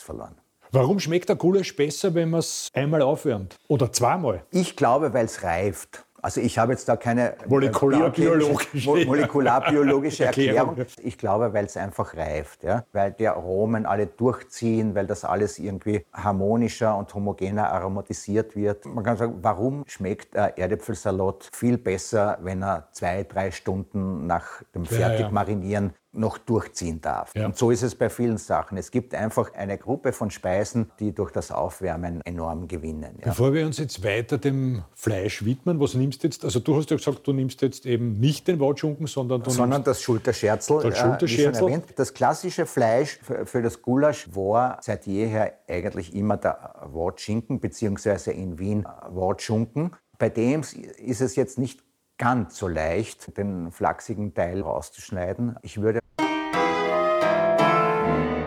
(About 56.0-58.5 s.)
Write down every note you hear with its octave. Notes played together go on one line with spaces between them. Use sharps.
D#4 G4
F2 E4 G#4 B4
F4 D#5
G#2 E3 G3
D3 E3 A3 F4 A4
D#2 D#3 B3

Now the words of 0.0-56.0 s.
verloren. Warum schmeckt der Gulasch besser, wenn man es einmal aufwärmt? Oder zweimal? Ich glaube, weil es reift. Also ich habe jetzt da keine äh, molekularbiologische, molekularbiologische Erklärung. Ich glaube, weil es einfach reift, ja? weil die Aromen alle durchziehen, weil das alles irgendwie harmonischer und homogener aromatisiert wird. Man kann sagen, warum schmeckt ein Erdäpfelsalat viel besser, wenn er zwei, drei Stunden nach dem Fertigmarinieren ja, ja noch durchziehen darf. Ja. Und so ist es bei vielen Sachen. Es gibt einfach eine Gruppe von Speisen, die durch das Aufwärmen enorm gewinnen. Ja. Bevor wir uns jetzt weiter dem Fleisch widmen, was nimmst du jetzt? Also du hast ja gesagt, du nimmst jetzt eben nicht den Watschunken, sondern du sondern das Schulterscherzel. Das, Schulterscherzel. Äh, das klassische Fleisch für, für, das Gulasch war seit jeher eigentlich immer der Watschinken, beziehungsweise in Wien Watschunken. Bei dem ist es jetzt nicht ganz so leicht, den flachsigen Teil rauszuschneiden. Ich würde